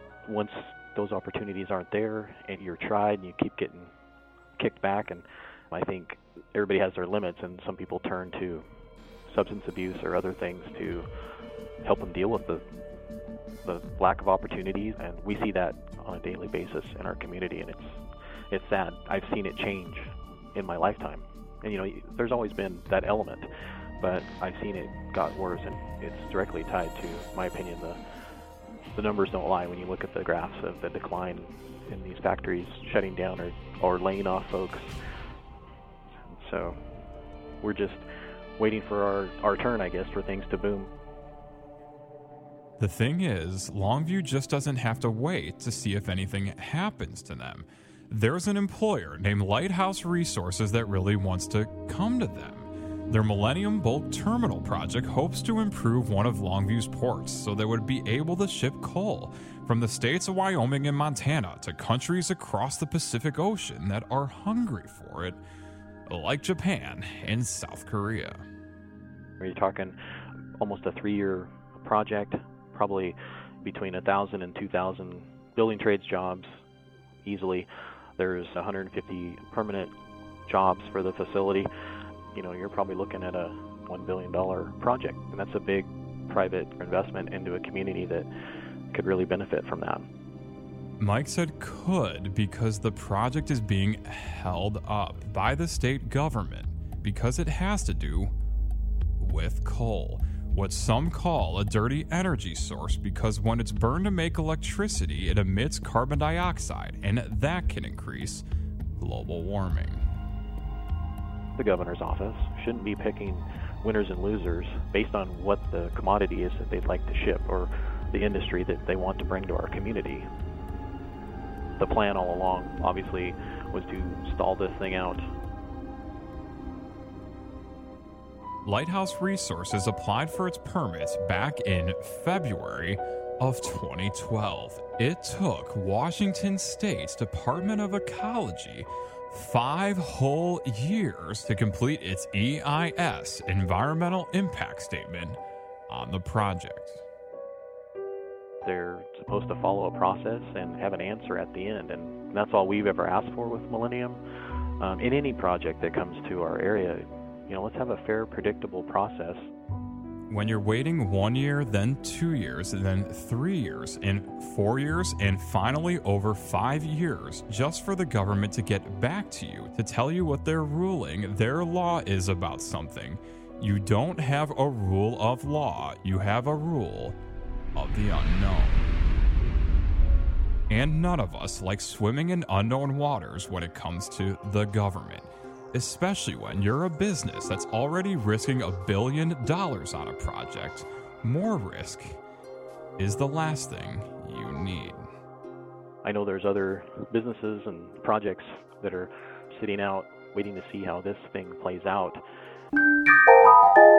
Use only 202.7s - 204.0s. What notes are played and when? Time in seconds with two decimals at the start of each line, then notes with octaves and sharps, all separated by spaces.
202.73 D4 G6
203.06 D6 D#6 G6 A6 A#6 D7
203.27 A#4 C5 F5 G5 A5 A#5
203.42 F5 A5 B5 D#6
203.63 F5 G5
203.76 F4 G#4 D#5 G#5 A5 A6